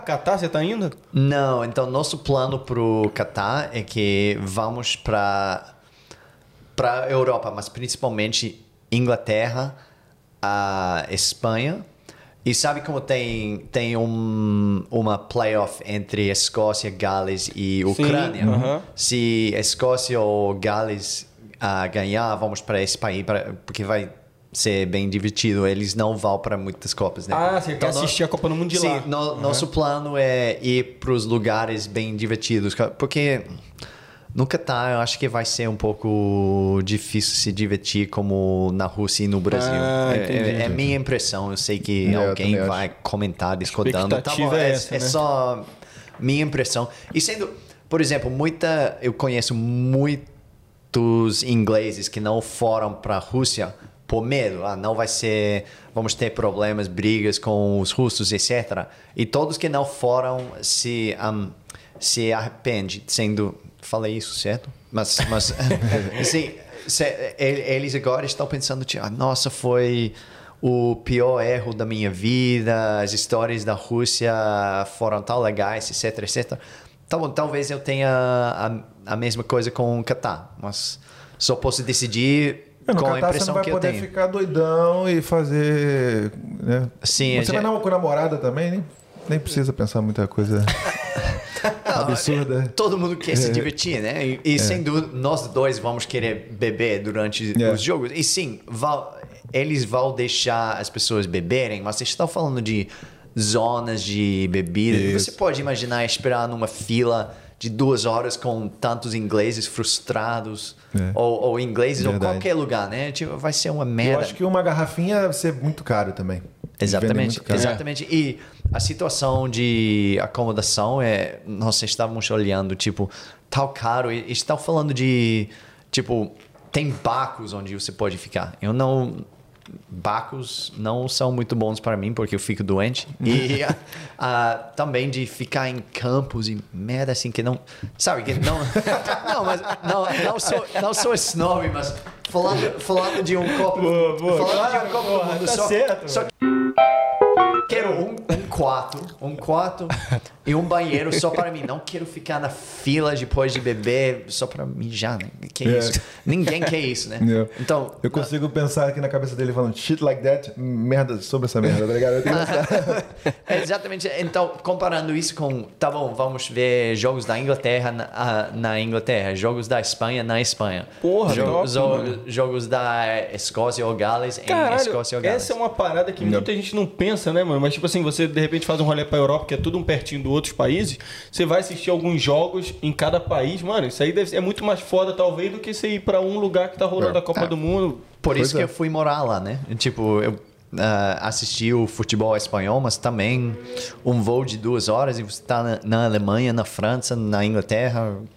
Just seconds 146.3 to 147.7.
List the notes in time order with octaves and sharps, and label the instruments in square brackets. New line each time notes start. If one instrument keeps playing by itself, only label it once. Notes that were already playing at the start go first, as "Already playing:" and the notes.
[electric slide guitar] C4 F#4 G4
[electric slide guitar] C5 D#5 G5 [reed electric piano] E5
[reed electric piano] G#4 B4
[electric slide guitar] F4 F#4 A#4 [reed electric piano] F#5 C#6
[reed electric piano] E6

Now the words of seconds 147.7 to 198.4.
quero um, um quarto. Um quarto e um banheiro só para mim. Não quero ficar na fila depois de beber só para mijar, né? Que É. isso? Ninguém quer isso, né? Eu- Então. Eu consigo pensar aqui na cabeça dele falando shit like that, merda sobre essa merda, tá ligado? Eu tenho essa- É exatamente. Então, comparando isso com. Tá bom, vamos ver jogos da Inglaterra na, na Inglaterra, jogos da Espanha na Espanha. Porra, Jo- top, jogos da Escócia ou Gales em Caralho, Escócia ou Gales. essa é uma parada que muita gente não pensa, né, mano? Mas, tipo assim, você de repente faz um rolê pra Europa, que é tudo um pertinho do outros países, você vai assistir alguns jogos em cada país, mano. Isso aí deve ser- é muito mais foda, talvez, do que você ir pra um lugar que tá rolando É. a Copa do Mundo. Por Pois isso que é. eu fui morar lá, né? Tipo, eu ah, assisti o futebol espanhol, mas também um voo de duas horas e você tá na, na Alemanha, na França, na Inglaterra,